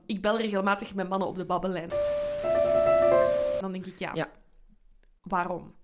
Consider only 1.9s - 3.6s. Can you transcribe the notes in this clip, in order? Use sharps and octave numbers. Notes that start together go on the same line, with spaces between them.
D5
E5
D5
E5
E5
E5
D5
C5
D5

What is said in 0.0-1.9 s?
Ik bel regelmatig met mannen op de babbellijn.